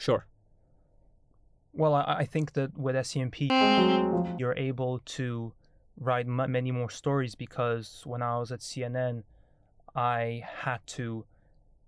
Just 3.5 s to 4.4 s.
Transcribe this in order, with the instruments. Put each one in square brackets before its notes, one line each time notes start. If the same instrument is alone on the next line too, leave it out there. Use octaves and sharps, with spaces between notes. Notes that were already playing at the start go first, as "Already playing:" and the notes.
Already playing: [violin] C4
[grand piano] G#3
F#3
F3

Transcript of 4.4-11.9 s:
you're able to write m- many more stories because when I was at CNN, I had to